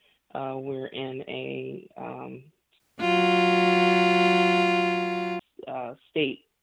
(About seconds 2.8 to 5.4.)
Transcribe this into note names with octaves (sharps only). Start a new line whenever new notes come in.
F#3 F4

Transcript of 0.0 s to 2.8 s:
uh, we're in a um,